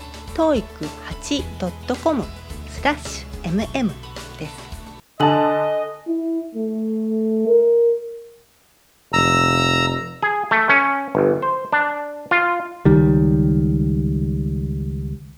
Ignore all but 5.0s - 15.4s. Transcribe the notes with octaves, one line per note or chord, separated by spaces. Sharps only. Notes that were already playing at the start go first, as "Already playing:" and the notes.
D3 A4 D#5 G#5 A5 F#7
E4
A3
A#4
F1 A#5 E6
G#4
A3
C#4
G1
C5
D4
F4
C#2 D#3 G3